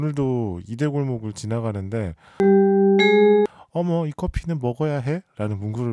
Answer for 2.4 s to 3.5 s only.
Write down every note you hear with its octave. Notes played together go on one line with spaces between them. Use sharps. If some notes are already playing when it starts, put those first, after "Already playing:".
Already playing: G3 G4
G#3 G#4